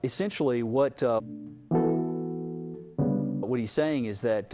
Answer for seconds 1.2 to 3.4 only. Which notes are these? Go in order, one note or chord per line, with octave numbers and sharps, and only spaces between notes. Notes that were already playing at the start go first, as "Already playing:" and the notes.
Already playing: B2 A3 D4
E3 B3 F#4 A4
D2 C#3 G3 B3 D4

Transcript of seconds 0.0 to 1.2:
essentially, what uh,